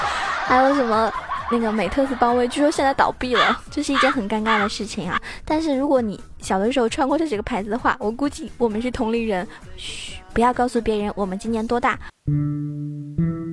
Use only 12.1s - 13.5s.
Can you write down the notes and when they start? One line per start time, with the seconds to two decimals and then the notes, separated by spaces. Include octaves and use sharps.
12.28 D3
13.18 E3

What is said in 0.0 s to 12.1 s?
还有什么？那个美特斯邦威据说现在倒闭了，这是一件很尴尬的事情啊。但是如果你小的时候穿过这几个牌子的话，我估计我们是同龄人。嘘，不要告诉别人我们今年多大。